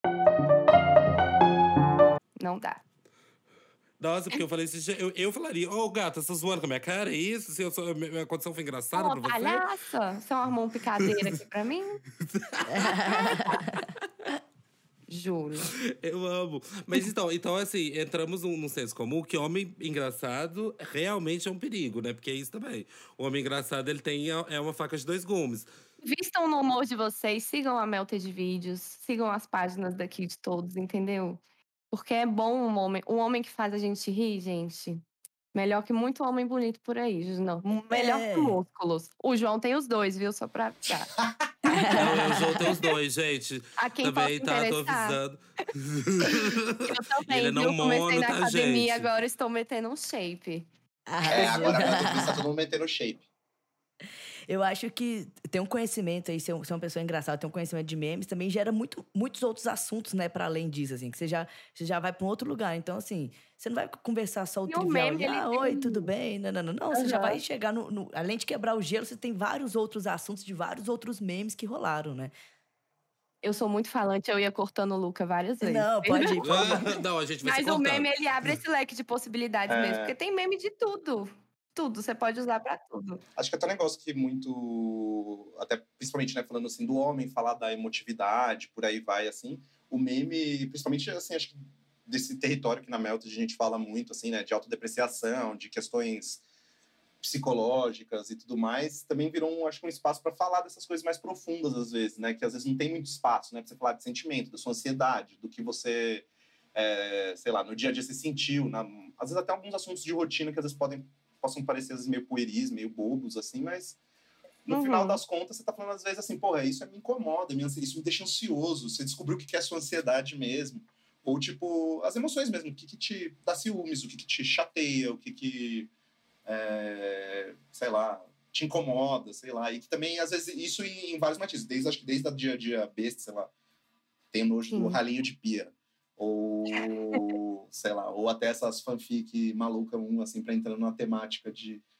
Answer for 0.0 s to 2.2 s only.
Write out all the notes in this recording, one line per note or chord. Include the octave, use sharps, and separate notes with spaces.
F3 F#5
D#5
D3
D5
D#5
F2 F5
D#5
F2
F#5
F3 G#5
D3
D5